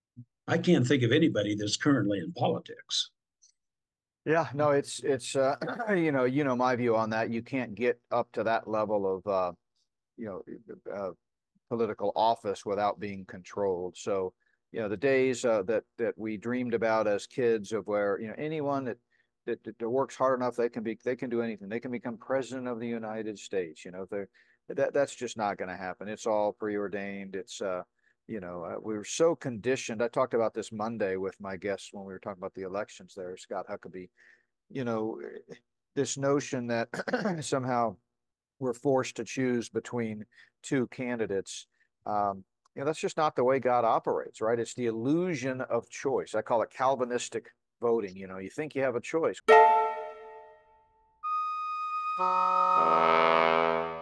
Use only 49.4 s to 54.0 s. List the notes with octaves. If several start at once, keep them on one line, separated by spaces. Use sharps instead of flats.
A4 D#5 F5 A5
D#6
F#3
E2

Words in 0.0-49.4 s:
I can't think of anybody that's currently in politics. Yeah, no, it's it's uh, you know you know my view on that. You can't get up to that level of uh, you know uh, political office without being controlled. So you know the days uh, that that we dreamed about as kids of where you know anyone that, that that works hard enough they can be they can do anything. They can become president of the United States. You know they're that that's just not going to happen. It's all preordained. It's uh, you know, uh, we were so conditioned. I talked about this Monday with my guests when we were talking about the elections there, Scott Huckabee. You know, this notion that somehow we're forced to choose between two candidates. Um, you know, that's just not the way God operates, right? It's the illusion of choice. I call it Calvinistic voting. You know, you think you have a choice.